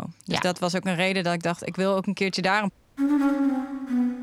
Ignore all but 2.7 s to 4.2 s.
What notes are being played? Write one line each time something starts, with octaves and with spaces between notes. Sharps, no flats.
C#4
D4
C#4
C4
B3